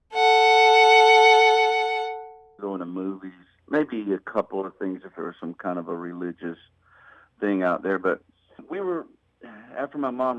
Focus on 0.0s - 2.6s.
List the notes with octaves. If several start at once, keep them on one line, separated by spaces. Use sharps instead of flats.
A4 F#5